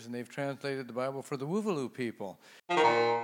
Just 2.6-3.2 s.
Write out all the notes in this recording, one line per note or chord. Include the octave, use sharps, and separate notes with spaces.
F3
D#3
A#2